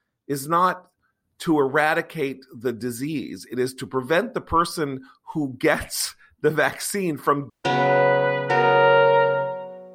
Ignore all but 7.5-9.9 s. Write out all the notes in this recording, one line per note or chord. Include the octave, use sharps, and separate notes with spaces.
C#3 F#3 B3 B4
C#3 F#3 B3 A#4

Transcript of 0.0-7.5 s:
is not to eradicate the disease, it is to prevent the person who gets the vaccine from